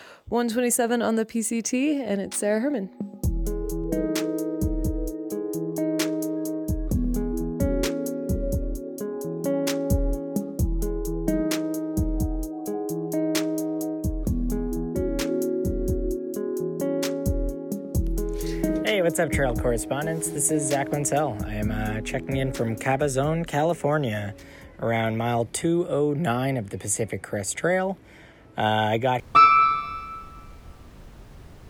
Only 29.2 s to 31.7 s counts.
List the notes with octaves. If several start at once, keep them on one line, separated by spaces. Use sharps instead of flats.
D6 E6 C#7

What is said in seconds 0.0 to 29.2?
127 on the PCT, and it's Sarah Herman. What's up, trail correspondents? This is Zach Winsell. I am uh, checking in from Cabazon, California, around mile 209 of the Pacific Crest Trail. Uh, I got